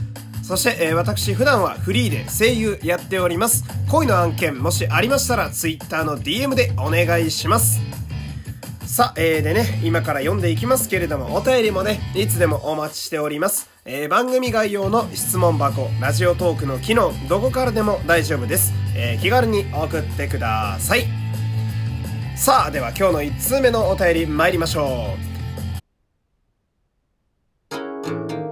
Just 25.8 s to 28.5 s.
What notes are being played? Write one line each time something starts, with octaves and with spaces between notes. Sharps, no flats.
C#4 E4 F#4 G#4 A#4
A2 E3 D4
D#3 A#3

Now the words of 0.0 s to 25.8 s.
そして、えー、私普段はフリーで声優やっております。恋の案件もしありましたら Twitter の DM でお願いします。さあ、えー、でね、今から読んでいきますけれども、お便りもね、いつでもお待ちしております。えー、番組概要の質問箱、ラジオトークの機能、どこからでも大丈夫です。えー、気軽に送ってください。さあ、では今日の1通目のお便り参りましょう。